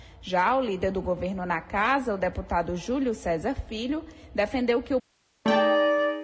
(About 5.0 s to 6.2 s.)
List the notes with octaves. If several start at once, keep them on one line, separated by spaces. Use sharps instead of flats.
A3 D#4 G#4 D5 G5 A5